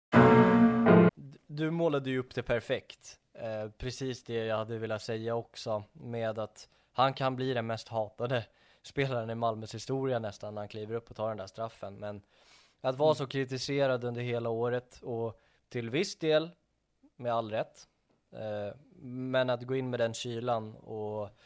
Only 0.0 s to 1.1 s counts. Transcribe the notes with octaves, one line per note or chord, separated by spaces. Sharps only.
B1 B2 F#3 A3 A#3
A2 F3 G#3